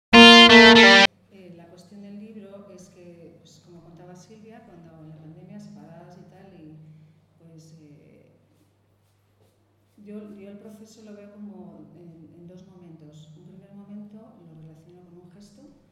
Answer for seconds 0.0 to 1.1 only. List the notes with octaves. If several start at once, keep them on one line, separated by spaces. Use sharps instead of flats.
A#3 F4
A3 A#3
A3
G3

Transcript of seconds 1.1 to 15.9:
eh, la cuestión del libro, es que, pues, como contaba Silvia, cuando yo, yo el proceso lo veo como en, en dos momentos. Un primer momento lo relaciono con un gesto